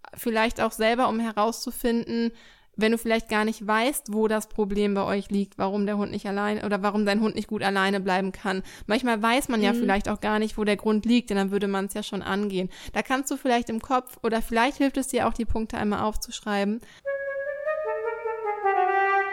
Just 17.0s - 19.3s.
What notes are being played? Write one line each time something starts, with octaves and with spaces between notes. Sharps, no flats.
C#5
C#5
D5
D#5
A4
A#4
A4
G#4
G4
F#4
G4